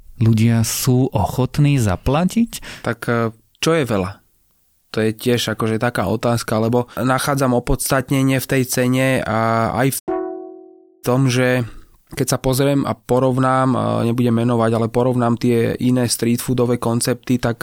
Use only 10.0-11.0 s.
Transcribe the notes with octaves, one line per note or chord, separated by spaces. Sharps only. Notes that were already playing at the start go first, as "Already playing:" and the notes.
E4 F#4